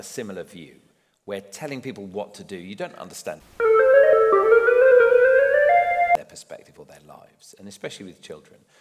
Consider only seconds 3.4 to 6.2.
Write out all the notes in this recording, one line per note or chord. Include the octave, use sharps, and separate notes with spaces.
A#4
A4
C5
C#5
D#5
A4
G4
A4
A#4
B4
C5
B4
A#4
B4
C5
C#5
D5
F5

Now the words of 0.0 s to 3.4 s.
a similar view, where telling people what to do, you don't understand